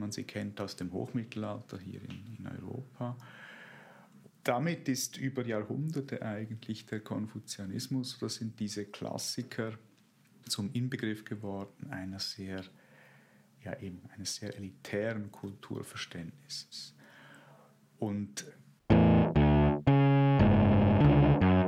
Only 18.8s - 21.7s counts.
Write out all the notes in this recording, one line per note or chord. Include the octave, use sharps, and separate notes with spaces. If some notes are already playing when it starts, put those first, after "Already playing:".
E2 A2
D2
C#3
F#1 G#2
C#2 D3
F#2